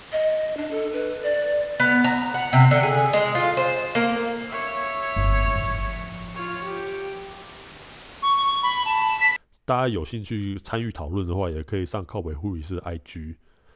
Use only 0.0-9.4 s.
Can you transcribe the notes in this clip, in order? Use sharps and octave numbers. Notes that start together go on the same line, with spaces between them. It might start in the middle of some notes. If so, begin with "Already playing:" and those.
D#5
D4
A4
B4
D5
B3
A#5
F#5
C3
D3
G#4
G#3
F4
C5
A#3
C#5 E5
G1 E4
A2 F3
F4 C#5
G4
C#6
B5
A5
B6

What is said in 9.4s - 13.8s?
大家有兴趣参与讨论的话，也可以上靠北护理师 IG，